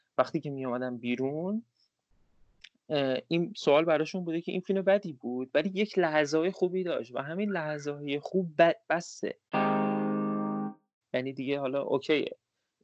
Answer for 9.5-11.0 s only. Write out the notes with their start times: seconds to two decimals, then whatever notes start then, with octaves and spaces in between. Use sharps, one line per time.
9.53 D#3 G#3 C4 D#4 G4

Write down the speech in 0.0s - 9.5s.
وقتی که میومدن بیرون این سوال براشون بوده که این فیلم بدی بود ولی یک لحظه های خوبی داشت و همین لحظه های خوب بسته.